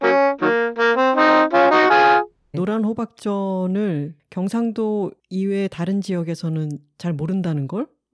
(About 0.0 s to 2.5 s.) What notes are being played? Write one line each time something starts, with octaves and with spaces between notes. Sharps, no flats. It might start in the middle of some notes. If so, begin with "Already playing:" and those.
F#3 A#3 C#4
D#3 F#3 A#3
A#3
C4
C4 D#4
C#4 F4
D#4 F#4
F4 G#4